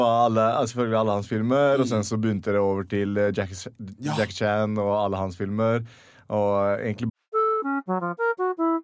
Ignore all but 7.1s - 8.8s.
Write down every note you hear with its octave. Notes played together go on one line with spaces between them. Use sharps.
A4
C#4
F#3
F3
A#4
F#4
E4